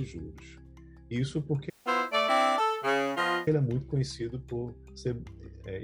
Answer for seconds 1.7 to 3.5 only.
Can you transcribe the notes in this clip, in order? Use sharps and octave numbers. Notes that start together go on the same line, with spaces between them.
B3 E4 F4 C5
A3 D5
C4 D4 E4 D5
A4
C#3
F3 B3 F4 D#5